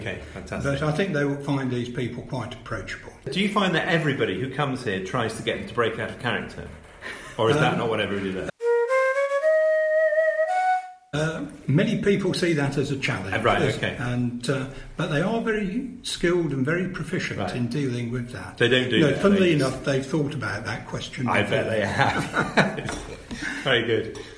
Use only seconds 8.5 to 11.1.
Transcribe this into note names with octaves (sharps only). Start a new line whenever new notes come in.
A#4
C5
C#5
C#5
D#5
F#5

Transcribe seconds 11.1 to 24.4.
Uh, many people see that as a challenge. Right, okay. And uh, but they are very skilled and very proficient Right. in dealing with that. They don't do no, that, Funnily they just- enough, they've thought about that question. I before. bet they have. Very good.